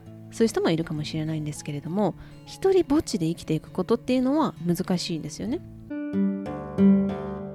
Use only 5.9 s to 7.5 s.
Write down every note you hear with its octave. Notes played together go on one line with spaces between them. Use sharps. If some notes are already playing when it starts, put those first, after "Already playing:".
Already playing: D4
G3
D2
G3
D2